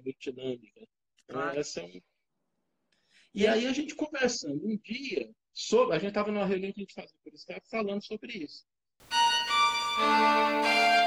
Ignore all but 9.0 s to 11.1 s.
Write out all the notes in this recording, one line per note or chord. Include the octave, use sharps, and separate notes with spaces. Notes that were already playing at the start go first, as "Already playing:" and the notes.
A#5 F#6
D6
A3 D4
F5 G5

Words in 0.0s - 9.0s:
muito dinâmica. Então, claro. Essa é um... E aí a gente conversando um dia sobre. A gente estava numa reunião que a gente fazia por Skype falando sobre isso.